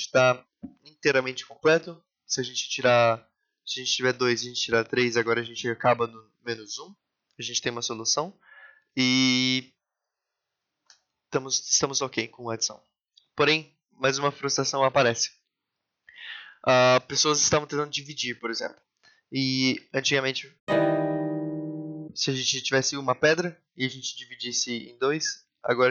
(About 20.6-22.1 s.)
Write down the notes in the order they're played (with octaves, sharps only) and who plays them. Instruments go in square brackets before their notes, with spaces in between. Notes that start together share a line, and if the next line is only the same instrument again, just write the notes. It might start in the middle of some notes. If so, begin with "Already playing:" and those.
[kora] D#3 E3 G3 D#5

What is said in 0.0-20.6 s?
está inteiramente completo. Se a gente tirar, se a gente tiver 2 e a gente tirar 3, agora a gente acaba no menos 1. Um. A gente tem uma solução. E estamos, estamos ok com a adição. Porém, mais uma frustração aparece. Uh, pessoas estavam tentando dividir, por exemplo. E antigamente,